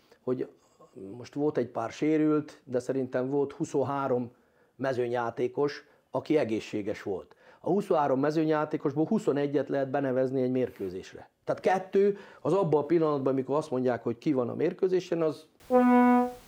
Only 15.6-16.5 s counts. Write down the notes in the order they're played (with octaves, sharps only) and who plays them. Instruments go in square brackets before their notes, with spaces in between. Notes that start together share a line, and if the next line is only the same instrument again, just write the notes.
[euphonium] B3